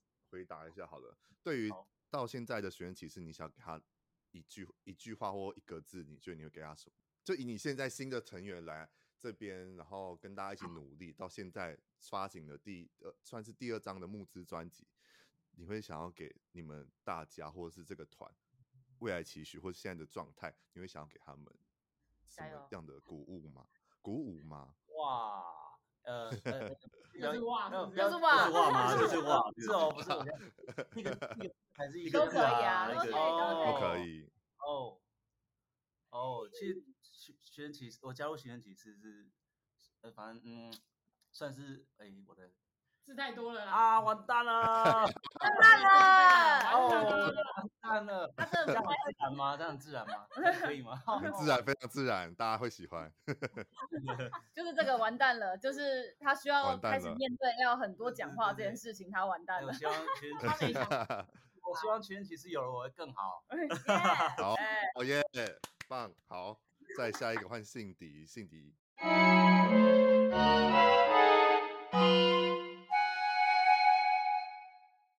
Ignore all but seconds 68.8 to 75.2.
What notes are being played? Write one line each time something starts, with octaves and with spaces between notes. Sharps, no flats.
F#3 D#4 E4 G#5 B5 C#7
A3 C5 C#5
D2 F#4 A#4 D#5 A#5 F#6
B4 C#5 F5 G5 B5 E6
D#4 G#4 A4 F#5 A5
F#3 F4 B4 G#5 D#6
F#5 G#5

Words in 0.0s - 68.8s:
回答一下好了。对于到现在的学员，其实，你想给他一句一句话或一个字，你觉得你会给他什么？就以你现在新的成员来这边，然后跟大家一起努力，到现在。发行的第呃算是第二张的募资专辑，你会想要给你们大家或者是这个团未来期许或是现在的状态，你会想要给他们什么样的鼓舞吗？鼓舞吗？哇，呃，呃这是哇，这是哇，哇吗？这是哇， 是哦，不是，那个那个 还是一个都可以啊，都可以，都可以。哦哦，其实寻寻人启事，我加入寻人启事是呃，反正嗯。算是哎，我的字太多了啊！完蛋了，完蛋了，哦，完蛋了。他这样很自然吗？这样很自然吗？可以吗？很 自然，非常自然，大家会喜欢。就是这个完蛋了，就是他需要开始面对要很多讲话这件事情，他完蛋了。我希望寻人启事，我希望寻人启事有了我会更好。好，哦耶，棒，好。再下一个换信迪，信迪。